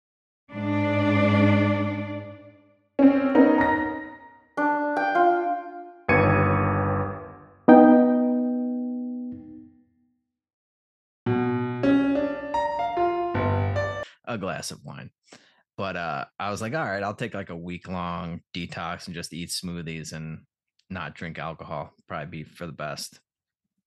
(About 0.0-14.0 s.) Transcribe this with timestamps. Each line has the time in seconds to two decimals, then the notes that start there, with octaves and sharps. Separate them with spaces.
0.51 G#2 D4 D5
2.99 C4 C#4
3.35 B3 C#4 D#4 A#4
3.58 A#5 A#6
4.57 D4
4.97 G5
5.15 F4
6.09 G1 D#2 B4 G#6 C#7 D#7
7.68 B3 D#4 G5
11.26 B2
11.83 C#4
12.15 D4
12.54 A#5
12.79 F5
12.97 F4
13.34 G1
13.76 D5